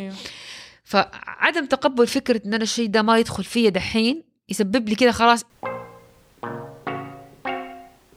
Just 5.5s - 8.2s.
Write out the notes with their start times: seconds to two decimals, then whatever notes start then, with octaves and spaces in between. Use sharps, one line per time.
5.63 A#1 C5
6.43 C#2 A#2
6.87 A1 C#3 F#4 F5
7.45 C4 F#4 F5